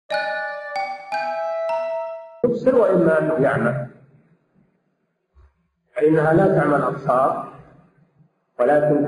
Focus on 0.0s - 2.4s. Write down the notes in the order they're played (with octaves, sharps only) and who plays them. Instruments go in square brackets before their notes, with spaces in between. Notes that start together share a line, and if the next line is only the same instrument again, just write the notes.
[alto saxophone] D5 [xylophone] D#5 G#5 F#6
[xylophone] G5
[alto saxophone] E5 [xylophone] G#5 G6
[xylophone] A#5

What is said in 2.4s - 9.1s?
يبصر وإما أنه يعمل. فإنها لا تعمى الأبصار ولكن